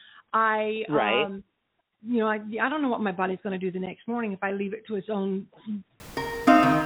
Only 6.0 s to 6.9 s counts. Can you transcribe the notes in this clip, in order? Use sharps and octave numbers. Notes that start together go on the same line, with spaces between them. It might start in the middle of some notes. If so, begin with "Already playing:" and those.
A#4
C4 D#4 F5
D#3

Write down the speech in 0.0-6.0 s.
I, Right. um, you know, I, I don't know what my body's going to do the next morning if I leave it to its own,